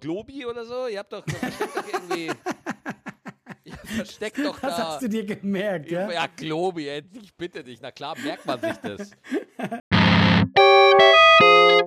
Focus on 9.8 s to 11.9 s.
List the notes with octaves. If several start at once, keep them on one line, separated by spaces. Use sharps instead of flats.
F2 G#2
G4 C#5 G5
E5
D#6
F3 G#4